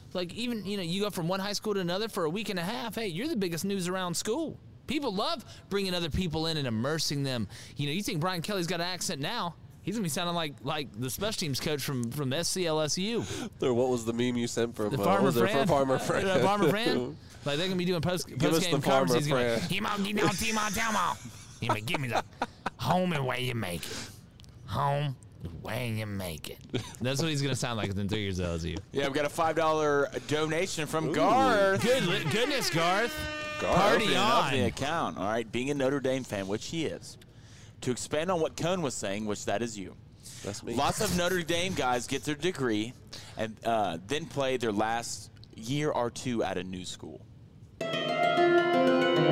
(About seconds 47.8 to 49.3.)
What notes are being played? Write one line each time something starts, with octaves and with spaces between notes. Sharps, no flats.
E5
D#5
F5
E5
F4
B5
C4
B4
F#5
D#3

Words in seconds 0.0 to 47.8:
Like, even, you know, you go from one high school to another for a week and a half. Hey, you're the biggest news around school. People love bringing other people in and immersing them. You know, you think Brian Kelly's got an accent now. He's gonna be sounding like like the special teams coach from from SCLSU. Or what was the meme you sent from The uh, farmer from Farmer Friend? Uh, farmer friend. Like they're gonna be doing post post game farmer. He's gonna, friend. "He might get down, team on, tell 'em all. He might give me the home and way you make it. Home and way you make it. That's what he's gonna sound like within three years of LSU. Yeah, we've got a five dollar donation from Garth. Good, goodness, Garth. Garth Party opening on. the account. All right, being a Notre Dame fan, which he is. To expand on what Cohn was saying, which that is you. That's me. Lots of Notre Dame guys get their degree and uh, then play their last year or two at a new school.